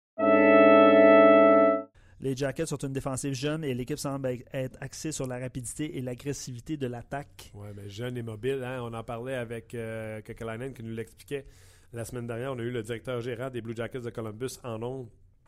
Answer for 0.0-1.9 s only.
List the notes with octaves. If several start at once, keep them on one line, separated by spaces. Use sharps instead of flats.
G#2 C#4 D4 A4 E5